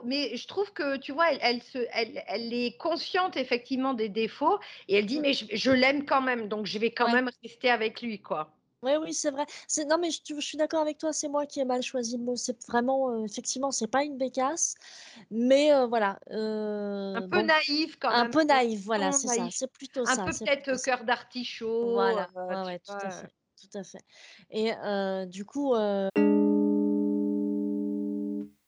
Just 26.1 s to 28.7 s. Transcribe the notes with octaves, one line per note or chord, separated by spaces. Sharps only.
G#3 D4 G#4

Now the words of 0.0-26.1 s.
Mais je trouve que, tu vois, elle, elle, se, elle, elle, est consciente effectivement des défauts et elle dit, mais je, je l'aime quand même, donc je vais quand même rester avec lui, quoi. Oui, oui, c'est vrai. Non, mais je, je suis d'accord avec toi, c'est moi qui ai mal choisi le mot. C'est vraiment, euh, effectivement, c'est pas une bécasse, mais euh, voilà. Euh, un peu naïf quand même. Un peu naïf, voilà, c'est ça. C'est plutôt un ça. Un peu peut-être cœur d'artichaut. Voilà, ouais, tout à fait, tout à fait. Et du coup,